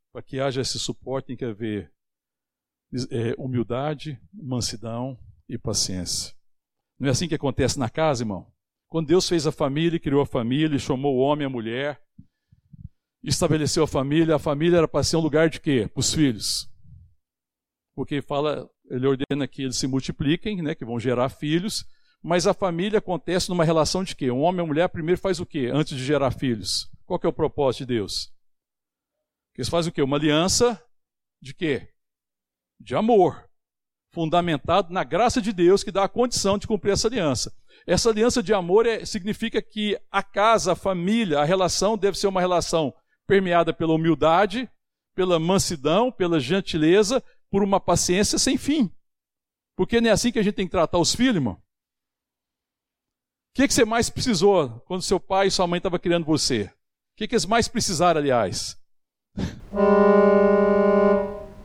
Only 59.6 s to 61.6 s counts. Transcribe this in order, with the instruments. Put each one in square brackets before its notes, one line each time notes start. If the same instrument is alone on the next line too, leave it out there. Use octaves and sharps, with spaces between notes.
[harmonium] G3 G#3